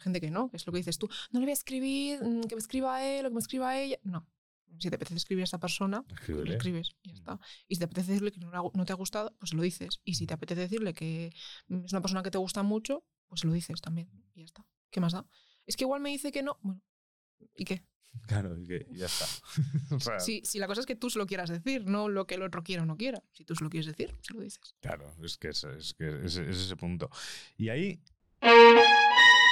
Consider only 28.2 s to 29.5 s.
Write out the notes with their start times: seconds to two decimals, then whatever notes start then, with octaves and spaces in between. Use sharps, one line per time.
28.44 A#3
28.78 G#5
29.13 B5 A#6